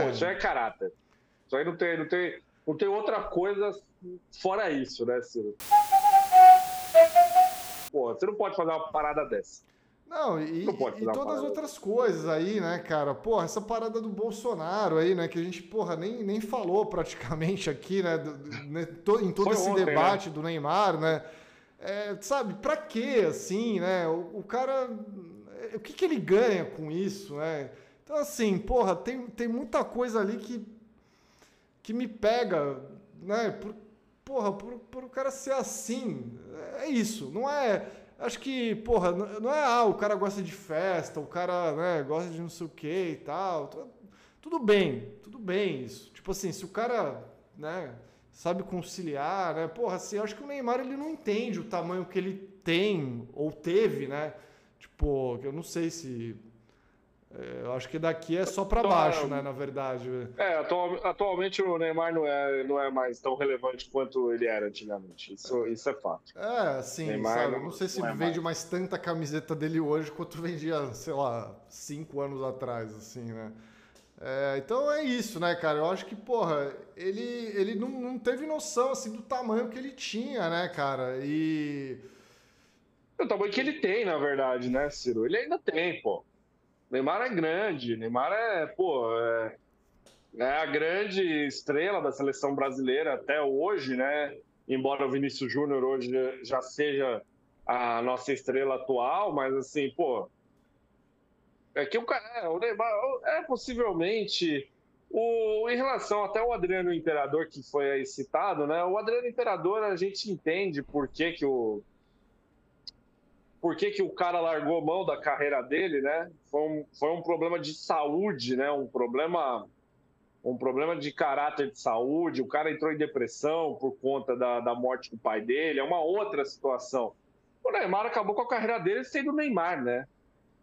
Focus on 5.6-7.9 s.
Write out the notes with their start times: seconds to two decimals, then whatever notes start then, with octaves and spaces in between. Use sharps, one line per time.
5.71 G#5
5.92 G5
6.03 G#5
6.12 G5
6.32 F#5
6.95 E5
7.15 F5
7.35 F#5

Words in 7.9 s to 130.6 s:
Pô, você não pode fazer uma parada dessa. Não, e, não e todas as outras coisas aí, né, cara? Porra, essa parada do Bolsonaro aí, né, que a gente, porra, nem, nem falou praticamente aqui, né, do, né em todo Foi esse ontem, debate né? do Neymar, né? É, sabe, pra quê, assim, né? O, o cara o que, que ele ganha com isso, né? Então, assim, porra, tem, tem muita coisa ali que, que me pega, né? Por, porra, por, por o cara ser assim. É isso, não é. Acho que, porra, não é, ah, o cara gosta de festa, o cara, né, gosta de não sei o que e tal. Tudo bem, tudo bem isso. Tipo assim, se o cara, né, sabe conciliar, né? Porra, assim, acho que o Neymar ele não entende o tamanho que ele tem ou teve, né? Tipo, eu não sei se. É, eu acho que daqui é só para baixo, né? Na verdade. É, atual, atualmente o Neymar não é, não é mais tão relevante quanto ele era antigamente. Isso, isso é fato. É, sim, Neymar sabe? Não, não sei se não é vende mais. mais tanta camiseta dele hoje quanto vendia, sei lá, cinco anos atrás, assim, né? É, então é isso, né, cara? Eu acho que, porra, ele, ele não, não teve noção, assim, do tamanho que ele tinha, né, cara? E o tamanho que ele tem, na verdade, né, Ciro? Ele ainda tem, pô. Neymar é grande, Neymar é, pô, é, é a grande estrela da seleção brasileira até hoje, né? Embora o Vinícius Júnior hoje já seja a nossa estrela atual, mas assim, pô, é que o cara, é, o Neymar é possivelmente o, em relação até o Adriano Imperador que foi aí citado, né? O Adriano Imperador a gente entende por que, que o por que, que o cara largou mão da carreira dele, né? Foi um, foi um problema de saúde, né? Um problema, um problema de caráter de saúde. O cara entrou em depressão por conta da, da morte do pai dele. É uma outra situação. O Neymar acabou com a carreira dele sendo o Neymar, né?